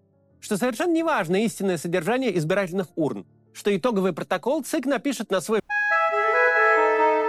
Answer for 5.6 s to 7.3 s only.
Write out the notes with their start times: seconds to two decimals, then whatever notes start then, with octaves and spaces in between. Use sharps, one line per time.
5.70 G#5
5.91 E5
6.12 G#4 E5
6.23 A4
6.33 B4 G#5
6.55 A4 E5
6.77 D#4
6.98 D#4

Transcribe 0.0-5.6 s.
Что совершенно не важно истинное содержание избирательных урн, что итоговый протокол ЦИК напишет на свой